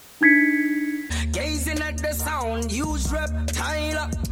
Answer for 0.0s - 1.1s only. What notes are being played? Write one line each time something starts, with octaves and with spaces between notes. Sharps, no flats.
D4 D#4 G#6 B6 C#7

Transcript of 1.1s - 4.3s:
Gazing at the sound, use reptile.